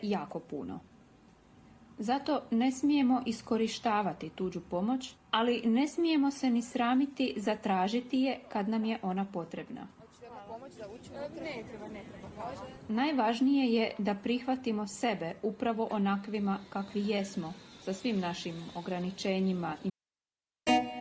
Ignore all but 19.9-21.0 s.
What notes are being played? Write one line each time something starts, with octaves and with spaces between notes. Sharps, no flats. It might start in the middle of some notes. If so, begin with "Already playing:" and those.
B3 D#4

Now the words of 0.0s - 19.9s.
jako puno. Zato ne smijemo iskorištavati tuđu pomoć, ali ne smijemo se ni sramiti zatražiti je kad nam je ona potrebna. Ne treba, ne treba. Najvažnije je da prihvatimo sebe upravo onakvima kakvi jesmo, sa svim našim ograničenjima i